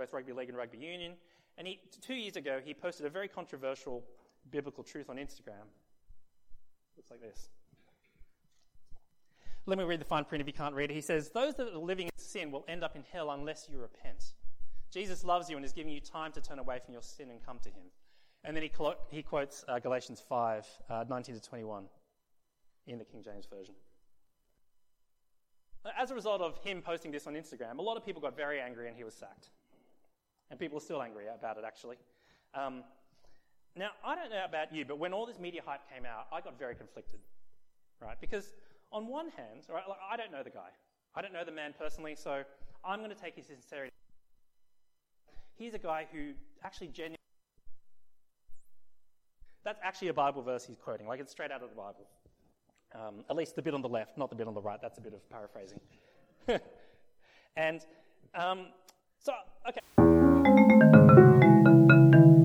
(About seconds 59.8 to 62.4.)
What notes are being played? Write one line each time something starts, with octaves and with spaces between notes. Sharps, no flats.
E2
C#4
G#3 C4
A3
A3 C4
D#3
G#2 C#3
C3
F#4
E3 G#3
C#3 E3
C#3 E3
D#3 E3